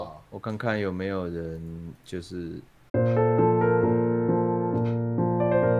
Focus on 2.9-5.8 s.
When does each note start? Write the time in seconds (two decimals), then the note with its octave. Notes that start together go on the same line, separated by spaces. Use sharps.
2.94 A#2 C5
3.16 A4
3.38 F3 A4
3.61 A#4
3.83 A#2 A#4
4.28 F3
4.73 A#2
5.18 F3
5.40 D5
5.51 C5
5.63 A#2 A#4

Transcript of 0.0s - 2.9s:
我看看有没有人就是，